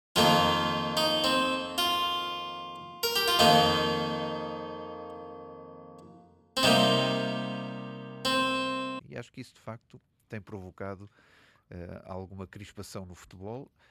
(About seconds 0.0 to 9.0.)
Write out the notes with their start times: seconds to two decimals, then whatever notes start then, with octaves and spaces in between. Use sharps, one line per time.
0.16 F2 D#3 A#3 F4
0.97 D#4
1.24 C4
1.78 F4
3.03 A#4
3.16 G4
3.28 F4
3.39 F2 D#3 A#3 D#4
6.57 C4
6.63 C3 G3 A#3 D#4
8.25 C4